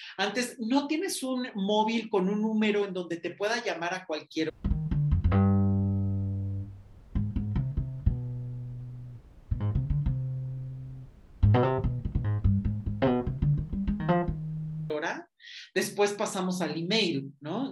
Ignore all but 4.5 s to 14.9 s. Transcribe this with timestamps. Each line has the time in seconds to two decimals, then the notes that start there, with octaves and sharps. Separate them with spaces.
4.64 F3
4.70 D#3
4.91 D3
5.11 F2
5.24 F2
5.31 G2
7.15 G#2
7.36 G#2
7.55 C3
7.77 C3
8.06 B2
9.51 B2
9.60 G#2
9.75 C3
9.90 D3
10.06 C3
11.43 G#2
11.54 B2
11.63 C3
11.84 B2
12.05 B2
12.15 B2
12.24 G#2
12.44 G2
12.65 G#2
12.86 G#2
13.02 C3
13.07 B2
13.26 C3
13.42 D3
13.57 D#3
13.73 G3
13.87 G#3
14.00 D#3
14.08 F3
14.28 D#3